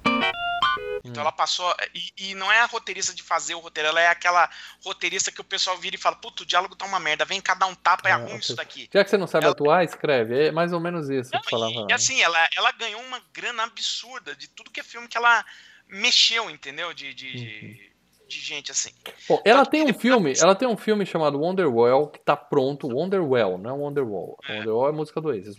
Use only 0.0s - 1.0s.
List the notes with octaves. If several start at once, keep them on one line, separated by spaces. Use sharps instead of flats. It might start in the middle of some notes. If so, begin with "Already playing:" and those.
A#3 C4 D5
F#4 A#4 E5 G5
F5
C6 D6 E6 F#6
G#4 B4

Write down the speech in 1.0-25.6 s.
Então Hum. ela passou. E, e não é a roteirista de fazer o roteiro, ela é aquela roteirista que o pessoal vira e fala: Puta, o diálogo tá uma merda, vem cá dar um tapa e É, arruma ok. isso daqui. Já que você não sabe Ela- atuar, escreve. É mais ou menos isso Não, que falava. e, assim, ela, ela ganhou uma grana absurda de tudo que é filme que ela mexeu, entendeu? De, de, de, de gente assim. Bom, ela tem um filme, ela tem um filme chamado Wonderwell que tá pronto, Wonderwell, não é Wonderwall. Wonderwell é a música do Oasis.